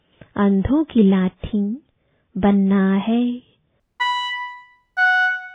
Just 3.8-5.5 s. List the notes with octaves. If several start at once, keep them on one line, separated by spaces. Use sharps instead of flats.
B5
F#5